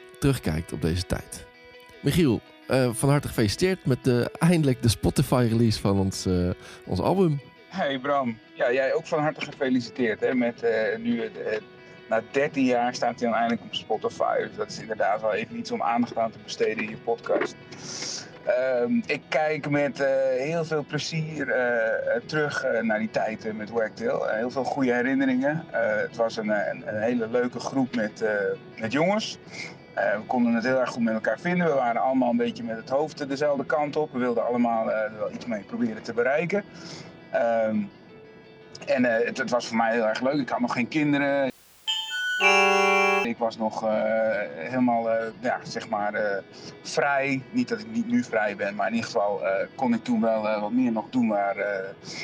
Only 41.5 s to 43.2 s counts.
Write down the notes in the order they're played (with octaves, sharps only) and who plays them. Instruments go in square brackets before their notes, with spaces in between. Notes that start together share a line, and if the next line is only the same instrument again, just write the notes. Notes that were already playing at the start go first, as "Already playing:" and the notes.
[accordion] A5 [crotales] F#7 G7
[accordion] F#6
[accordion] G3 F#4 G#4 [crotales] D7 E7 F7